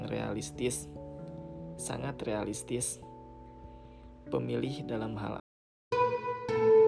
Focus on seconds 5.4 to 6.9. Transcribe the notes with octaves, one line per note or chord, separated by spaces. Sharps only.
B4
A4